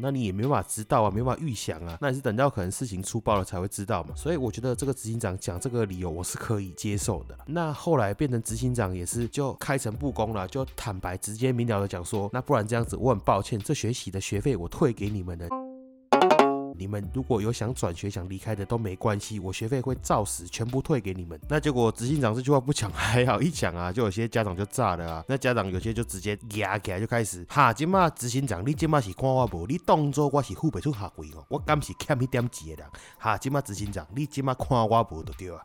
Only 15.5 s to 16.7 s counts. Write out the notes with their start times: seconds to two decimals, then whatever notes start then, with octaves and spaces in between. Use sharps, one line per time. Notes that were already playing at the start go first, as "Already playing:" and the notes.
Already playing: C4
16.13 C#3 C#4
16.21 F#3 F#4
16.31 D#3 D#4
16.39 C#3 C#4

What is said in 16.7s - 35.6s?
你们如果有想转学想离开的都没关系，我学费会照实全部退给你们。那结果执行长这句话不讲还好，一讲啊，就有些家长就炸了啊。那家长有些就直接压起来，就开始哈，今嘛执行长，你今嘛是看我无？你当作我是付不出学费哦，我敢是欠一点钱的人。哈，今嘛执行长，你今嘛看我无就对啊。